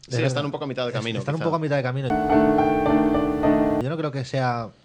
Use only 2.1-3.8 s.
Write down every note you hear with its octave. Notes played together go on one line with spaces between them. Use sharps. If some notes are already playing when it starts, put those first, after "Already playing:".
Already playing: D#3 A3 D4 F#5
D#3 A3 D4 F#5
G5
D#3 A3 D4 D5
D5
D#3 A3 D4 D#5